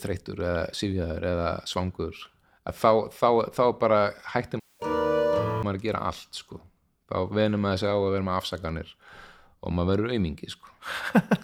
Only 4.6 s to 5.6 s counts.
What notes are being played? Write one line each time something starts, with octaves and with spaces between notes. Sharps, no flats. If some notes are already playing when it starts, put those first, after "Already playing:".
D#2 A#4 B4 D5
F2 A2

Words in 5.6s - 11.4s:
maður að gera allt sko. þá venur maður sig á að vera með afsakanir og maður verður aumingi sko.